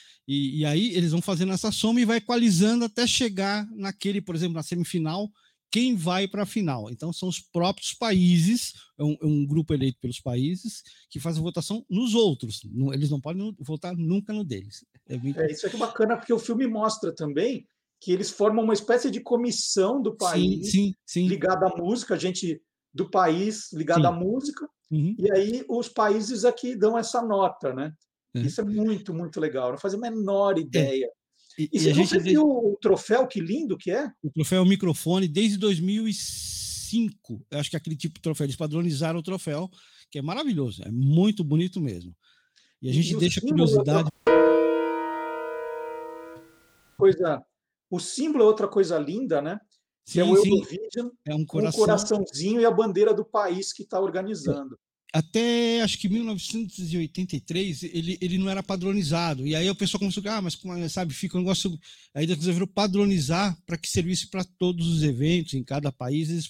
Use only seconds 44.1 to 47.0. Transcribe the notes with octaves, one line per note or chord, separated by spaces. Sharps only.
E4 A#4 B4 D#5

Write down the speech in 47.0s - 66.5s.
Coisa, o símbolo é outra coisa linda, né? Que sim, é o Eurovision, é um, coração. um coraçãozinho e a bandeira do país que está organizando até acho que 1983 ele, ele não era padronizado. E aí o pessoal começou a ah, mas como, sabe, fica um negócio. Aí eles resolveram padronizar para que servisse para todos os eventos, em cada país, eles